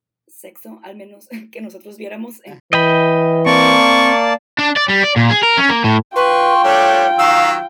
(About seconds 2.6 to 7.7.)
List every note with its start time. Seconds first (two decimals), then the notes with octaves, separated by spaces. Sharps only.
2.73 E3 D#5 G5 B5
3.46 A#3 C4 D5 A5 C#6
4.58 D4
4.76 D5
4.88 G3
5.03 D5
5.16 A#2
5.30 G#4
5.43 A#4
5.57 C#4
5.69 A#3
5.84 A2
6.16 F4 B4 G5 C6 C#6
6.64 G3 A3 D4 C#5
7.19 D#3 F#3 F5 E6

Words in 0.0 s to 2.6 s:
sexo, al menos que nosotros viéramos en Ajá.